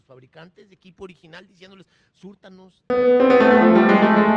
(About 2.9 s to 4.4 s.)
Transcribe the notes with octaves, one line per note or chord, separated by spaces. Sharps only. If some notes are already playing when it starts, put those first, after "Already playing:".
Already playing: B3
C4
B3
A3
A3
F3
G3
G#3
A3
G#3